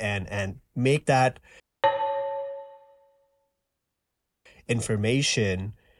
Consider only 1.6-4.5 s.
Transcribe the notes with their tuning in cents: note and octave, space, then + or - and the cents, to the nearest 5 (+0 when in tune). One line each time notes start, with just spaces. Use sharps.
C#5 +0 A5 +0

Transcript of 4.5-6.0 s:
information